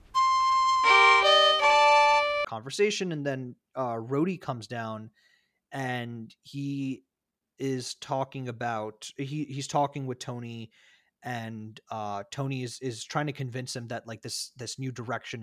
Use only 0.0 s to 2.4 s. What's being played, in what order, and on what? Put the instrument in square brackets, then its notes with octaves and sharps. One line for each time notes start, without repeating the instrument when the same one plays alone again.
[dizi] C6
[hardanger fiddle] G4 A#4
[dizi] D5 [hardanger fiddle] D#5
[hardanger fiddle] D5 [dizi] A5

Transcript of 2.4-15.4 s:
conversation and then uh Rhodey comes down and he is talking about he he's talking with Tony and uh Tony is is trying to convince him that like this this new direction